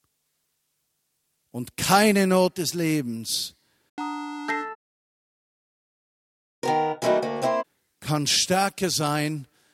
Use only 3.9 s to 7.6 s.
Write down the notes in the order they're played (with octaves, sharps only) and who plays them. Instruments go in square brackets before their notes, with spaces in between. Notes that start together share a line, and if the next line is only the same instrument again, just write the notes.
[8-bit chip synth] D4 [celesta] F#5 A#5 D#6
[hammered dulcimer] A4 [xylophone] G6 A#6 C7
[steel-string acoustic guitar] D#3 B3 A#4
E3 G3 A3 A#3 D#4 F#4
D2 A3 A#3 D4
A#3 C4 E4 G#4 C5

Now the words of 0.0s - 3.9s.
Und keine Not des Lebens